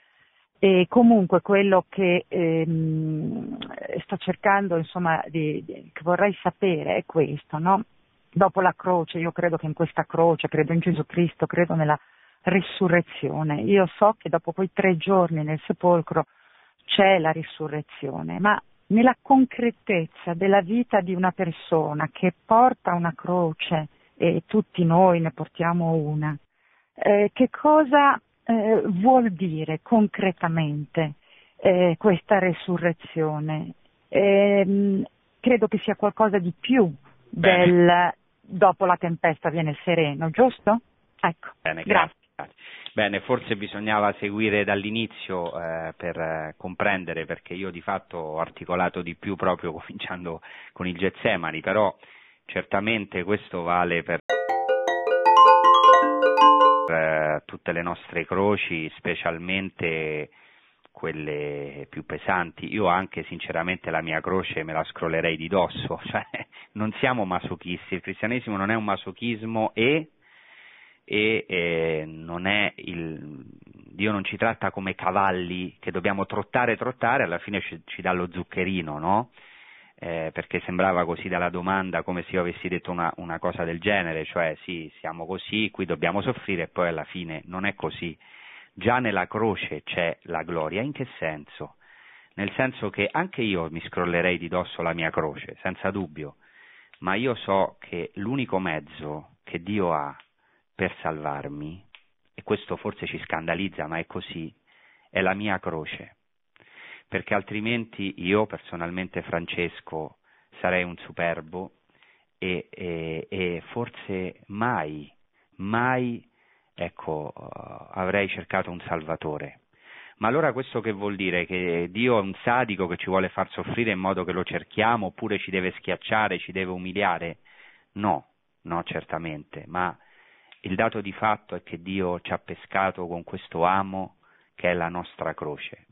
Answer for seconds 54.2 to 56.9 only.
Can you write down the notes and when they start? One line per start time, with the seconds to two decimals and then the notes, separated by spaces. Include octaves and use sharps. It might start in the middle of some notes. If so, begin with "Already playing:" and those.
54.29 A4 C5 F5
54.49 F4 G5
54.69 A4 C5
54.87 F4 F5
55.07 A4 C5
55.26 F4 A5
55.37 C6
55.45 A4 C5 A5
55.64 F4 C6
55.74 D6
55.83 A4 C5 C6
55.93 F5
56.02 D4
56.22 A4 C5
56.37 A5
56.41 D4 C6
56.60 A4 C5 C6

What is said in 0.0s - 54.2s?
E comunque quello che ehm, sto cercando, insomma, di, di- che vorrei sapere è questo, no? Dopo la croce, io credo che in questa croce, credo in Gesù Cristo, credo nella risurrezione. Io so che dopo quei tre giorni nel sepolcro c'è la risurrezione, ma nella concretezza della vita di una persona che porta una croce e tutti noi ne portiamo una, eh, che cosa eh, vuol dire concretamente eh, questa resurrezione? Ehm, credo che sia qualcosa di più Bene. del dopo la tempesta viene il sereno, giusto? Ecco, Bene, grazie. grazie. Bene, forse bisognava seguire dall'inizio eh, per eh, comprendere perché io di fatto ho articolato di più proprio cominciando con il Getsemani, però certamente questo vale per